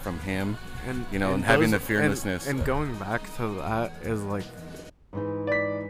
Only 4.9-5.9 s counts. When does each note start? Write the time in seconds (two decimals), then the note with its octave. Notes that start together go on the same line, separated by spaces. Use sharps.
5.13 G#2 E3 D#4
5.47 D5 B6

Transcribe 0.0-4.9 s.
from him. and you know, and having the and- fearlessness. And, going back to that is like,